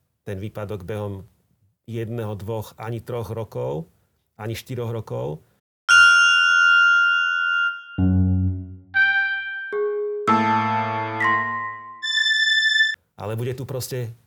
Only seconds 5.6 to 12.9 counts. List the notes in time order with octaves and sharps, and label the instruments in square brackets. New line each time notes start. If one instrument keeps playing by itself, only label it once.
[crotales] F6 F#6 F7
[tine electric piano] F#2
[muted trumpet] G5
[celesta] G#4
[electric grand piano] A2 A#3 A5 [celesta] E6
[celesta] C6 A#6 B6
[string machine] A6